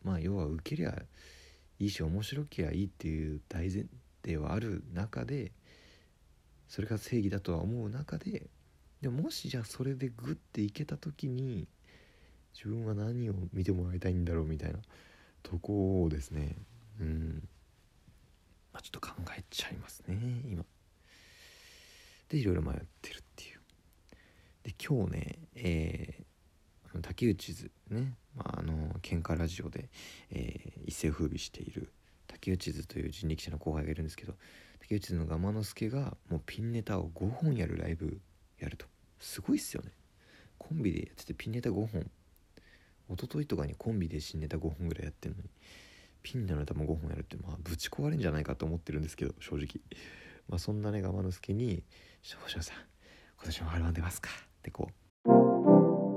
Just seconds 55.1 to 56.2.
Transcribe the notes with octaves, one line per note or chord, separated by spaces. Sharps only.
C3 G3 A#3 F4
C3 E3 G3 D4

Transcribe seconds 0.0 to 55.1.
まあ要は受けりゃいいし面白きゃいいっていう大前提はある中でそれが正義だとは思う中ででももしじゃあそれでグッていけた時に自分は何を見てもらいたいんだろうみたいなとこをですねうん。まあちょっと考えちゃいますね今。でいろいろ迷ってるっていう。で今日ねえー、竹内図ね、まあ、あの喧嘩ラジオで、えー、一世風靡している竹内図という人力車の後輩がいるんですけど 竹内図の我之助がもうピンネタを5本やるライブ やると。すごいっすよね。コンビでやっててピンネタ5本 一昨日とかにコンビで新ネタ5本ぐらいやってんのに ピンのネタも5本やるってまあぶち壊れんじゃないかと思ってるんですけど正直 まあそんなね我之助に少々さん 今年も R1 出ますか?」ってこう